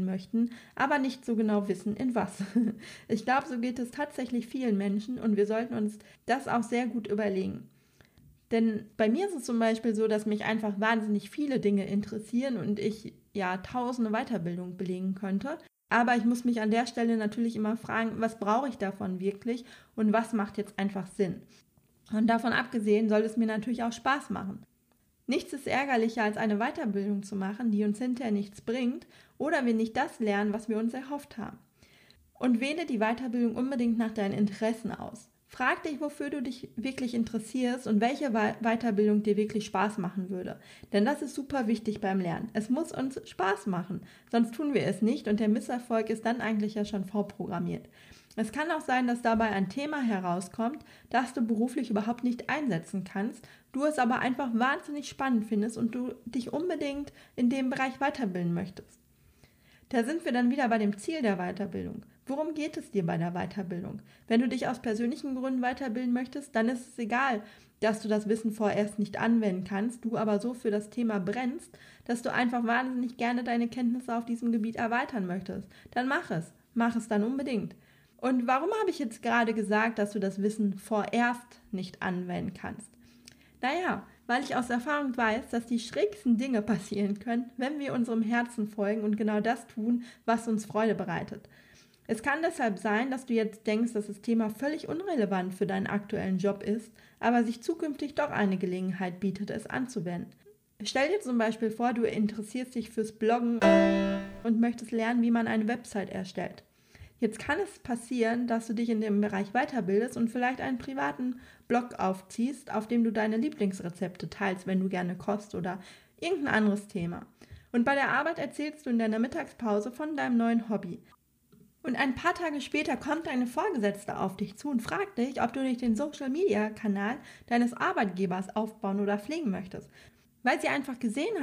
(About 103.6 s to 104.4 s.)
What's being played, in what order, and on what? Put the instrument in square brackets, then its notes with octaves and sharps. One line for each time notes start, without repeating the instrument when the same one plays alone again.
[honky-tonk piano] G3 E4